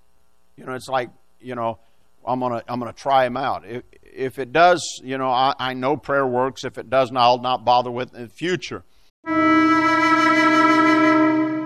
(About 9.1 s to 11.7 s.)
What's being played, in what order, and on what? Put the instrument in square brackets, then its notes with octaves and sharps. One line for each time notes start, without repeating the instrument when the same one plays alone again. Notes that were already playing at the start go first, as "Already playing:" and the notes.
[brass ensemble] G1 C3 D#4 [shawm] E4